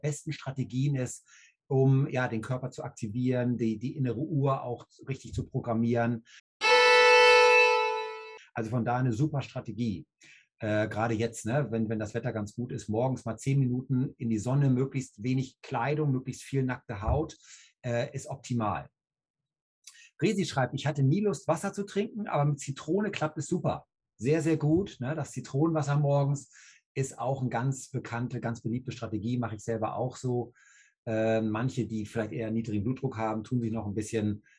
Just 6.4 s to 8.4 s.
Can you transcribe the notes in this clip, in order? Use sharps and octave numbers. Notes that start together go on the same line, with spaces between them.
A4 B4